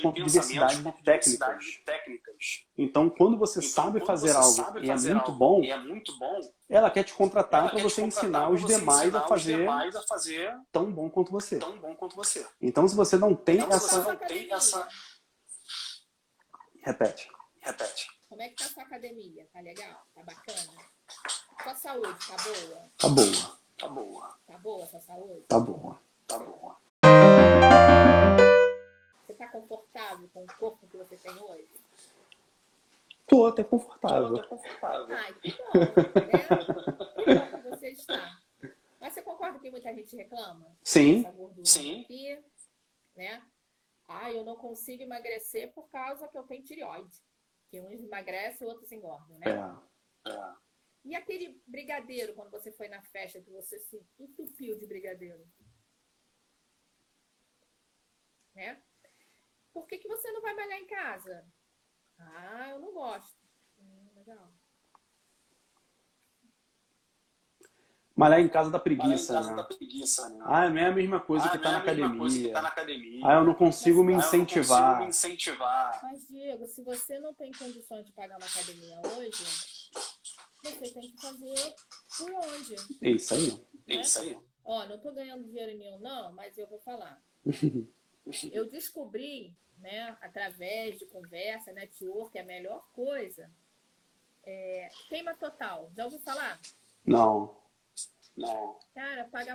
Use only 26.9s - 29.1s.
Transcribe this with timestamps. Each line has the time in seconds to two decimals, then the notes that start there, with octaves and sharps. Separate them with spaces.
27.03 D#3 C5 D#5
27.21 G3
27.37 F2
27.54 F2
27.62 G5
27.70 F2 D5 F5
27.88 F2
28.05 F2
28.21 G3
28.38 B4 D5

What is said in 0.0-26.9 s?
quanto de diversidade de técnicas. diversidade de técnicas. Então, quando você Então, sabe quando fazer você algo sabe e é fazer muito algo bom, e é muito bom, ela quer te contratar para você ensinar os você demais ensinar a os fazer demais a fazer tão bom quanto você. tão bom quanto você. Então, se você não tem Então, essa. você não tem essa... Repete. Repete. Como é que tá a sua academia? Tá legal? Tá bacana? Sua saúde tá boa? Tá boa, Tá boa. Tá boa a sua saúde? tá boa. Tá boa.